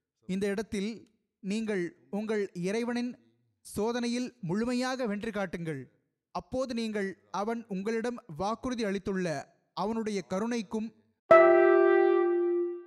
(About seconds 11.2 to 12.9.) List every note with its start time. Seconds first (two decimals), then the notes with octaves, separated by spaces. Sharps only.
11.31 F4 G4 E5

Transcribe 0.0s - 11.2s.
இந்த இடத்தில் நீங்கள் உங்கள் இறைவனின் சோதனையில் முழுமையாக வென்று காட்டுங்கள். அப்போது நீங்கள் அவன் உங்களிடம் வாக்குறுதி அளித்துள்ள அவனுடைய கருணைக்கும்